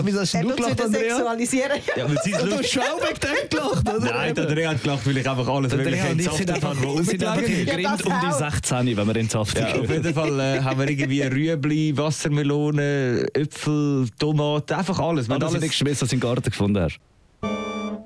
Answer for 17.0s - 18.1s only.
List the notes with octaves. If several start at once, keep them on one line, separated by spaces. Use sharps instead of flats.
D2 G#2 G#3 A3 D6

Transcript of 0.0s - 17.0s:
Wieso hast du gelacht, Andrea? sexualisieren. Ja, aber sie ist Du hast schon auch wegen dem gelacht, oder? Nein, der Andrea hat gelacht, weil ich einfach alles mögliche sind entsaftet einfach, habe, was sind einfach ist. Ja, Grind das um die auch. 16, wenn wir entsaftet Ja, auf jeden Fall äh, haben wir irgendwie Rüebli, Wassermelone, Äpfel, Tomaten, einfach alles. Wir haben Alles geschmissen, was du im Garten gefunden hast.